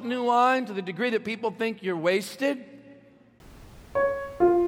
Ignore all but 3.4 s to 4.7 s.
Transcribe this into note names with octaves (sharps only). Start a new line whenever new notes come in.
C#5
F4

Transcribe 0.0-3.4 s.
new wine to the degree that people think you're wasted?